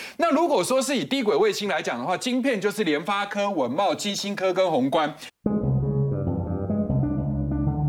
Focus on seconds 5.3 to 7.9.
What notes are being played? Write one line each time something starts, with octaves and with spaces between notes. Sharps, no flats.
G#3
C2
C#3
G2
F2
G2
G#3
C2
D4
C#2
D4
D3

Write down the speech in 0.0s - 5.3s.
那如果说是以低轨卫星来讲的话，晶片就是联发科、稳茂、基星科跟宏观，